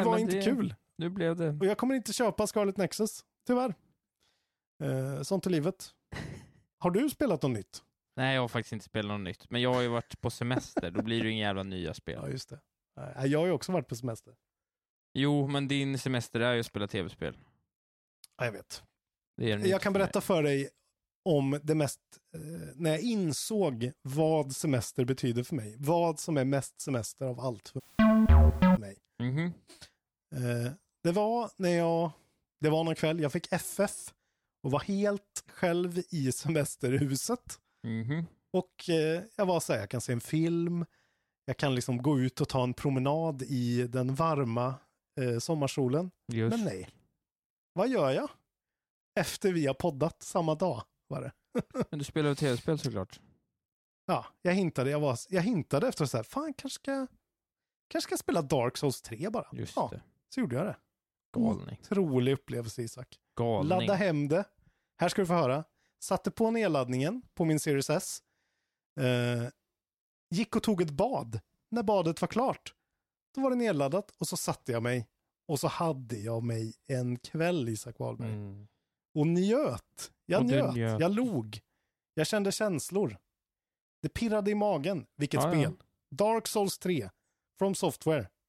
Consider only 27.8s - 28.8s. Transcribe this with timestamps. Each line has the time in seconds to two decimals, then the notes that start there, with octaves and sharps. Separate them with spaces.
27.99 A3
28.29 D#2
28.62 F#3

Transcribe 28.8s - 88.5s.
mig. Mhm. Eh, det var när jag, det var någon kväll, jag fick FF och var helt själv i semesterhuset. Mhm. Och eh, jag var så här, jag kan se en film, jag kan liksom gå ut och ta en promenad i den varma eh, sommarsolen. Just. Men nej. Vad gör jag? Efter vi har poddat samma dag var det. Men du spelar ju tv-spel såklart. Ja, jag hintade, jag, var, jag hintade efter så här, fan kanske ska, kanske ska spela Dark Souls 3 bara. Just ja, det. så gjorde jag det. Galning. Otrolig upplevelse Isak. Galning. Ladda hem det. Här ska du få höra. Satte på nedladdningen på min Series S. Eh, gick och tog ett bad. När badet var klart, då var det nedladdat och så satte jag mig. Och så hade jag mig en kväll, Isak Wahlberg. Mm. Och njöt. Jag Och njöt. njöt. Jag log. Jag kände känslor. Det pirrade i magen. Vilket Ja, ja. spel. Dark Souls 3. From Software.